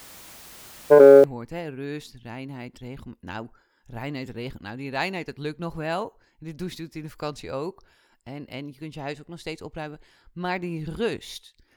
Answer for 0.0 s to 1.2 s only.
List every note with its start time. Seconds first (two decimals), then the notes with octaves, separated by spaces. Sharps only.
0.91 D3
0.99 C#3